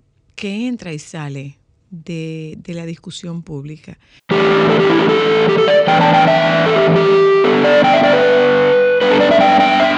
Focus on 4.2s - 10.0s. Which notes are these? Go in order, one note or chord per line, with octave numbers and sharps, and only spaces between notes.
A2 E3 A3 D4 G4
A4
G4
E4
G4
A4
G4
A4
D5
A2 E3 B3 D4 G5
A5
G5
E5
A4
G4
G4
G2 D3 B3 A4
D5
G5
E5
D5
B4
G2 G3 B3 D4 B4
A4
D5
E5
G5
G5
E5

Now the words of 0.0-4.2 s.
que entra y sale de, de la discusión pública.